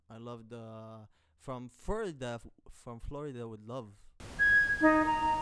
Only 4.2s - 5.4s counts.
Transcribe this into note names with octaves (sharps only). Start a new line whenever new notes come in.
G#6
D#4
A#5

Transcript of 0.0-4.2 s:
I loved uh, from Florida from Florida with Love